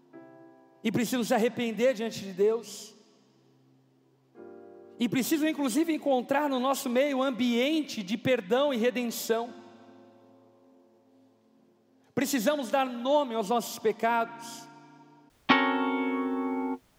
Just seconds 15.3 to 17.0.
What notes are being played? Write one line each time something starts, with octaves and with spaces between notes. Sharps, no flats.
C4 C#4 F#4 A4 A#4 C#5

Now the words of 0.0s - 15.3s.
e precisam se arrepender diante de Deus. E precisam, inclusive, encontrar no nosso meio ambiente de perdão e redenção. Precisamos dar nome aos nossos pecados.